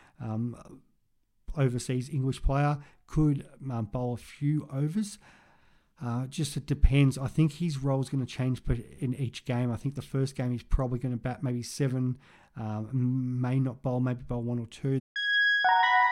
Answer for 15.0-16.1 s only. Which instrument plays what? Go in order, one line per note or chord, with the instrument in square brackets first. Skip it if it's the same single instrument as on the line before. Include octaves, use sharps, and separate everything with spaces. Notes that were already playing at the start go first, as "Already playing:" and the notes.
[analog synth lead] G#6
[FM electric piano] F#5 A#5
[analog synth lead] B5 [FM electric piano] A#6